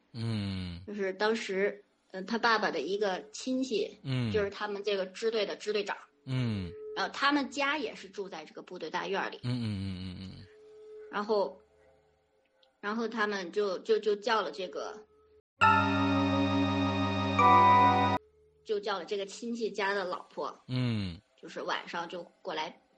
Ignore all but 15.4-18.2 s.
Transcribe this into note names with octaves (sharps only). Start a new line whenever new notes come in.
G2 C#4 D#5 A5 A#5 E6 F6
C#4 F4 B4 F#5 G5 D6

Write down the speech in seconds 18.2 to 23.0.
就叫了这个亲戚家的老婆，嗯就是晚上就过来